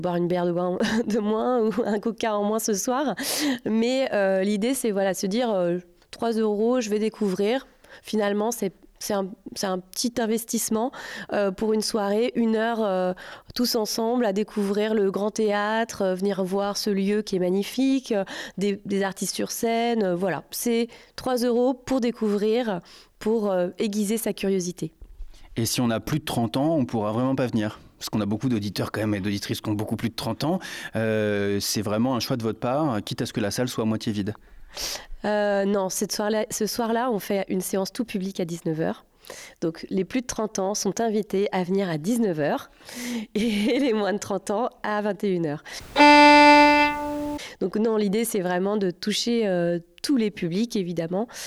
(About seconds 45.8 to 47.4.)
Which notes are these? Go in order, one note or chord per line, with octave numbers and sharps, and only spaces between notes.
D4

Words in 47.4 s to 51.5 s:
Donc non, l'idée c'est vraiment de toucher euh, tous les publics évidemment